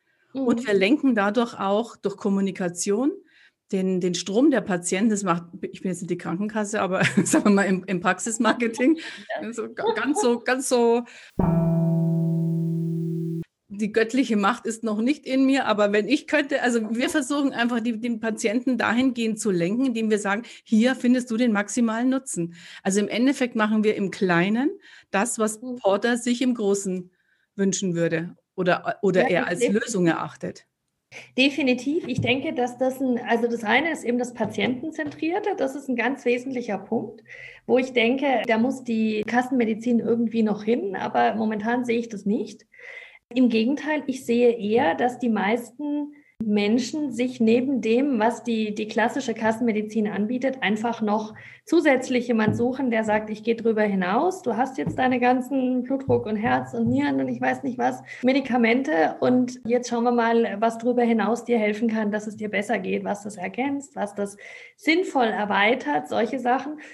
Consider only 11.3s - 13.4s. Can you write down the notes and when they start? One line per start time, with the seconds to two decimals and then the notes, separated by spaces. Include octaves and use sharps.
11.39 E3 F#3